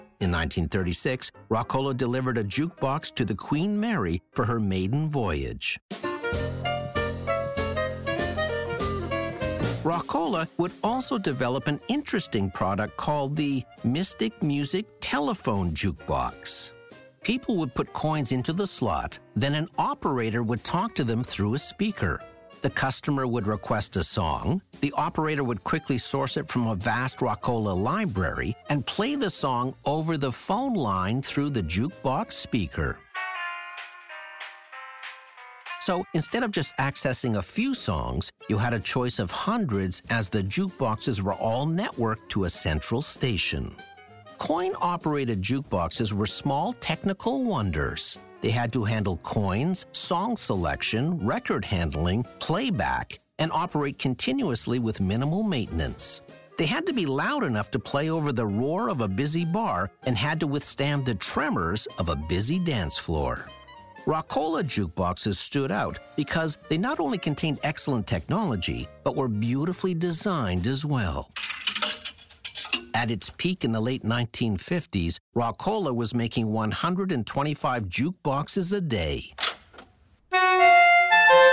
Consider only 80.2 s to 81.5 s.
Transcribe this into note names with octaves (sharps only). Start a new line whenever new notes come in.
F#4
F5
A5
C5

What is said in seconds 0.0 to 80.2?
In 1936, Rockola delivered a jukebox to the Queen Mary for her maiden voyage. Rockola would also develop an interesting product called the Mystic Music Telephone Jukebox. People would put coins into the slot, then an operator would talk to them through a speaker. The customer would request a song. The operator would quickly source it from a vast Rockola library and play the song over the phone line through the jukebox speaker. So instead of just accessing a few songs, you had a choice of hundreds as the jukeboxes were all networked to a central station. Coin operated jukeboxes were small technical wonders. They had to handle coins, song selection, record handling, playback, and operate continuously with minimal maintenance. They had to be loud enough to play over the roar of a busy bar and had to withstand the tremors of a busy dance floor. Rockola jukeboxes stood out because they not only contained excellent technology, but were beautifully designed as well. At its peak in the late 1950s, Rockola was making 125 jukeboxes a day.